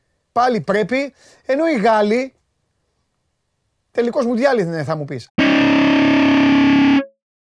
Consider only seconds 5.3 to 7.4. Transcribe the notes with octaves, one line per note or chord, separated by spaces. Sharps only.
C#4 D#4